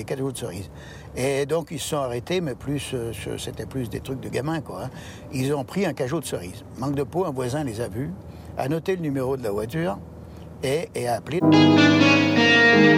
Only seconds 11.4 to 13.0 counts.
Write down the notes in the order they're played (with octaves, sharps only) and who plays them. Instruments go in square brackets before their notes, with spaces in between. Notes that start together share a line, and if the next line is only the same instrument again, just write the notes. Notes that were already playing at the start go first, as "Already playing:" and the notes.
Already playing: [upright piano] G#2 D#3 G3 B3 E4
[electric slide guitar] G#4
D4
C#4
A#3
[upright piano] D#3 G#3